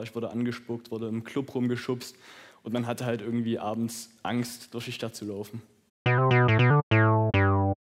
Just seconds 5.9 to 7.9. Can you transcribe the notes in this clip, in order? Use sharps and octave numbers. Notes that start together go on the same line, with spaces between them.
B2
C3
B2
A2
B2
D3
A2
G2